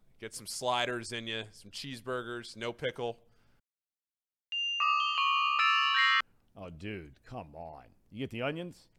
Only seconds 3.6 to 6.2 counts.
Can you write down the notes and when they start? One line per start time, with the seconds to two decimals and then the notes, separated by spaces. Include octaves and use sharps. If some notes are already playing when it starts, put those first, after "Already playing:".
4.52 F7
4.80 D6 D#6
5.00 G7
5.15 C#6 F#7
5.59 D6 E6 A6 D7 F7
5.94 G6 A#6 C7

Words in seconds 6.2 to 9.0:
Oh, dude, come on. You get the onions?